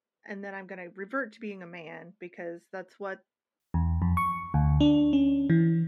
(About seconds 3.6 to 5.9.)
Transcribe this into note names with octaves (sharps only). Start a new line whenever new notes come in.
E2
F2
C#6
D2
D4
C#4
E3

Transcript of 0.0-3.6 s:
and then I'm going to revert to being a man because that's what